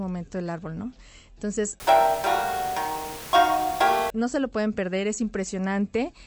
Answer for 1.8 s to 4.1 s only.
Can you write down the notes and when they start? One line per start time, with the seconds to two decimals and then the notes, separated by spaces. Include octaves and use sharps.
1.87 D4 A#4 E5 G5
2.24 G3 A3 A#3 F#4
2.76 D#3
3.33 D#4 F#4 F5 C#6
3.80 A3 A#3 G4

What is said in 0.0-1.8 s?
momento el árbol, ¿no? Entonces,